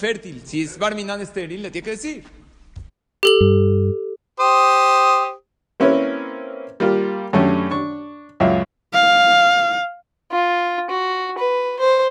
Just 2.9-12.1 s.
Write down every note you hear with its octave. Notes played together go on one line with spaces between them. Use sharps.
G4 A4 F#7
G2
G4 C5 D#6
A#3 C4 C#4 E4 B4 C#5
G3 A#3 F4 G4
F#2 A3 C#4 D4 G4
D4 C#6
C#2 F#2 A#2 E5 F5
F5
F4
F#4
B4
C5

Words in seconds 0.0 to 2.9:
fértil. Si es Barminan estéril, le tiene que decir.